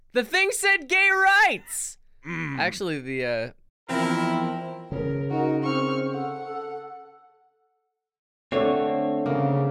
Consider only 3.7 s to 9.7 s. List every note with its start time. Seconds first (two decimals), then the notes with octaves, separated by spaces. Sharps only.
3.89 E2 F3 C4 E4 A#4 G5
4.92 C#3 A#4
5.30 D#4 F#4 A#4
5.63 C4 C#6 F6
6.12 A4 F#5
6.45 A4
8.52 D3 A3 C4 C#5
9.26 C#3 A#3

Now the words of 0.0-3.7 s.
The thing said gay rights. Mm. Actually, the uh,